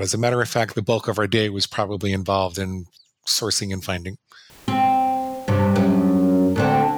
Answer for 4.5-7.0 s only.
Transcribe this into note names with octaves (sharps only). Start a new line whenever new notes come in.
C4
G2 C3
F#2
D2 D3 C4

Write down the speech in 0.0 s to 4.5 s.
As a matter of fact, the bulk of our day was probably involved in sourcing and finding,